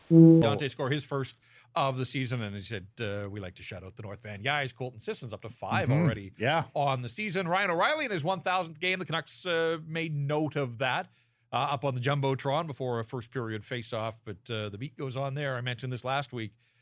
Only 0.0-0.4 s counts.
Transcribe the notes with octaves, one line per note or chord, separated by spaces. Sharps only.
E3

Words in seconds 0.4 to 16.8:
Dante score his first of the season. And he said, uh, we like to shout out the North Van guys. Colton Sissons up to 5 already Mm-hmm. Yeah. on the season. Ryan O'Reilly in his 1,000th game. The Canucks uh, made note of that. Uh, up on the jumbotron before a first period face-off, but uh, the beat goes on there. I mentioned this last week.